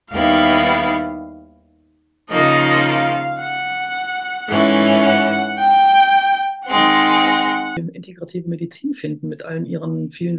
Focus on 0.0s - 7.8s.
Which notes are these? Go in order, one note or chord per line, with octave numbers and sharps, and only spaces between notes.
D#2 D#3 G3 B3 E4 F5
C#3 F3 A#3 D#4 D#5
F5
F#5
G#2 E3 A3 C#4
F#5
G5
D#3 G#3 C4 F#5